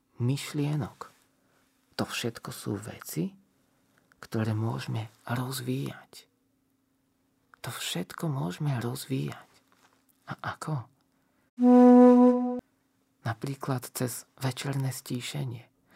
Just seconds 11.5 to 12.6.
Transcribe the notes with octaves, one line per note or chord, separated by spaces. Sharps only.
B3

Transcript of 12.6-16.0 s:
Napríklad cez večerné stíšenie,